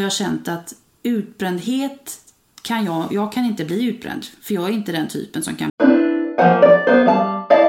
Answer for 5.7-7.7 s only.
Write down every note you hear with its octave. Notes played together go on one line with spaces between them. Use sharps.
C4 D4 E4 B4
F3 A#3 C5 F#5 G#5
D5
B3 C5
G3 F5 A5
E4 D5 D#5 F5 A5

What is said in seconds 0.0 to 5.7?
jag känt att utbrändhet kan jag, jag kan inte bli utbränd för jag är inte den typen som kan